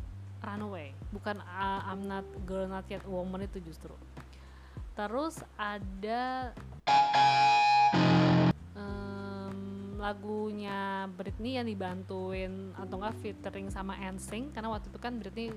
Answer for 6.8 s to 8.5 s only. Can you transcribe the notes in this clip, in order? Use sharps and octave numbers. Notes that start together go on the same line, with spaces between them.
F5 G#5
F5 G#5
F2 C3 F3 D#4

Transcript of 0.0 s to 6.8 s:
Runaway. Bukan uh, I'm Not Girl Not Yet Woman itu justru. Terus ada